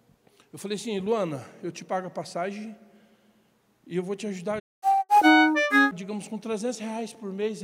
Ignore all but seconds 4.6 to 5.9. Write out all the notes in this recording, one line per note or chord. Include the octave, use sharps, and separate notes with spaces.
G5
G#5
D#4 F#5
D5
C#4 G#4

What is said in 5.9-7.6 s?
digamos, com 300 reais por mês,